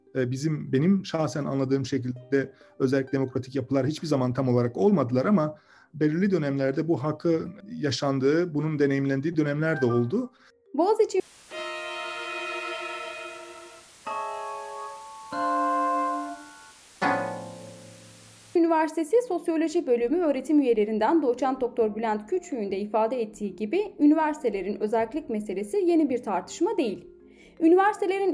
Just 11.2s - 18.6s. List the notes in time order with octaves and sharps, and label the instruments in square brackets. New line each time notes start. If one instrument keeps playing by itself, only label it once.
[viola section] F4 A#4 E5 [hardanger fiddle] D#5
[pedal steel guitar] G#4 D#5 E5 [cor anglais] C#5 [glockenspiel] A5 C#6
[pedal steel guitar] D4 [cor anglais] C5 [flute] F5 [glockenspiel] F6 F#6
[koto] A2 F3 B3 C#4 D4